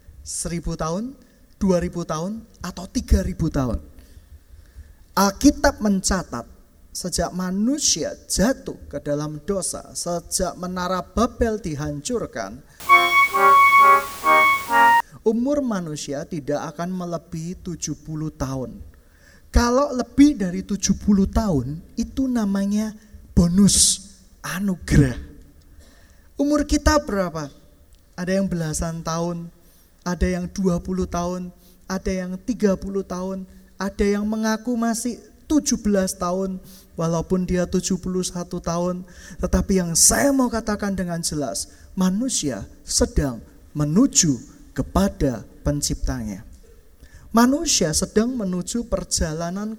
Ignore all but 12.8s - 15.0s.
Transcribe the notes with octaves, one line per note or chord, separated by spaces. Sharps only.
C4 F4 C#6
G3 C#4 G4 C#6
G#3 C#4 G4
A#3 D#4 G4 C#6
A#3 C#4 A#5